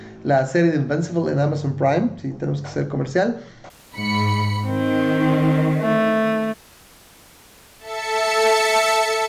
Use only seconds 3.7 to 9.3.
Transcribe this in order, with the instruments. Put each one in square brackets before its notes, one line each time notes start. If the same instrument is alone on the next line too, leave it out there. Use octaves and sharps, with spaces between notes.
[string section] G#2 B5 C#7
[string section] D#3 [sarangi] C4
[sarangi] A3
[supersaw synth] A4 E5 A5 C#7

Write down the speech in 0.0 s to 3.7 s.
La serie de Invincible en Amazon Prime, si tenemos que ser comercial.